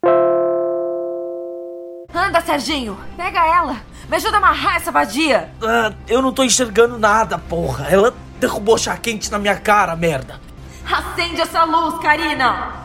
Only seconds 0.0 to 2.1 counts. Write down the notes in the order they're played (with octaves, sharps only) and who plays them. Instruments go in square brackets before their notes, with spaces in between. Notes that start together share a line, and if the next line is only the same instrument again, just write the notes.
[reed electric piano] F4 C5 E5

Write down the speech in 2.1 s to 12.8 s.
Anda, Serginho! Pega ela! Me ajuda a amarrar essa vadia! Ah, eu não tô enxergando nada, porra! Ela derrubou chá quente na minha cara, merda! Acende essa luz, Karina!